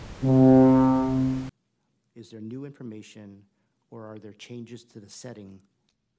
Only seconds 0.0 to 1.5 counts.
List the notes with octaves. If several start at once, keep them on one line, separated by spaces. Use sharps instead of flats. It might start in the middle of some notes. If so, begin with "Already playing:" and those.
C3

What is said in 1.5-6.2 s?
is there new information, or are there changes to the setting